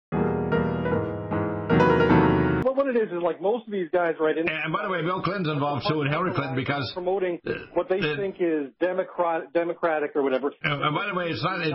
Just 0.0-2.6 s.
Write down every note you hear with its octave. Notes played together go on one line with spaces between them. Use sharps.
E2 B2 G3 A#3 G#4
E2 B2 G3 A#3 A#4
B4
G#2 E3 G#3 A#4
G#2 E3 G#3
E2 C3 D#3 F#3 A#3 A#4
B4
A#4
A#4
E2 C3 D#3 F#3 A#3 A4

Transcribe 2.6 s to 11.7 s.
What, what it is is like most of these guys, right? In, and by the way, Bill Clinton's involved too, and Hillary Clinton because promoting what they the, think is democratic, democratic or whatever. And, and by the way, it's not.